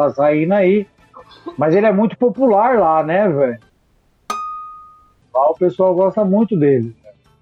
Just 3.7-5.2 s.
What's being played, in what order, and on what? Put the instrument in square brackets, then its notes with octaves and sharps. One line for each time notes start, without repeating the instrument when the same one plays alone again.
[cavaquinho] D#6